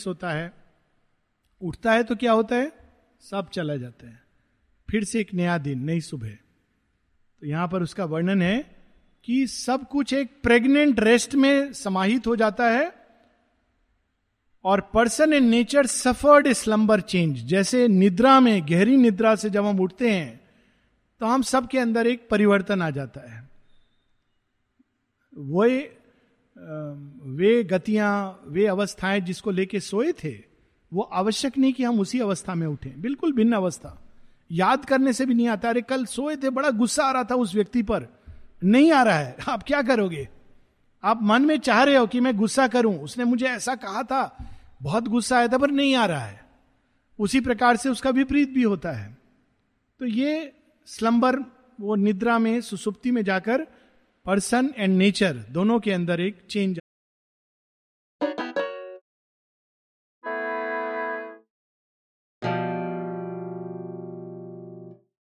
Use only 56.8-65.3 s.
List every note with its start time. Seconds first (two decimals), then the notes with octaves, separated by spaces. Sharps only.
58.21 D4 D#4 F#4 C#5 D5
58.38 B3 E4 G4 A5
58.56 F#4 A#4 C#5
60.24 A3 B3 E4 G#4 B4
62.42 B2 F3 G3